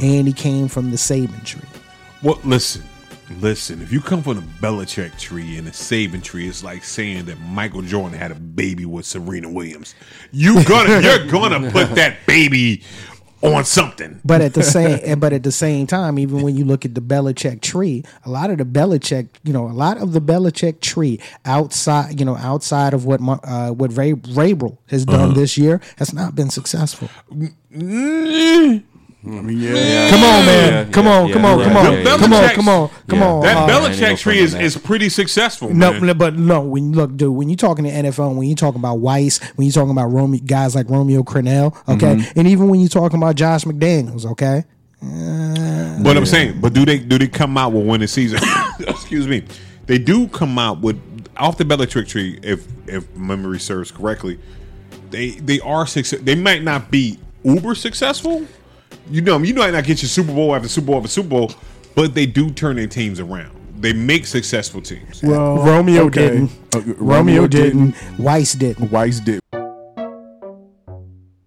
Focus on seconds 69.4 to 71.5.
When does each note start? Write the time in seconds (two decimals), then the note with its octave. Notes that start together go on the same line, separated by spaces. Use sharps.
69.53 A#2 D5 F#5
69.97 A#3 C#5 E5
70.42 G3
70.88 F#2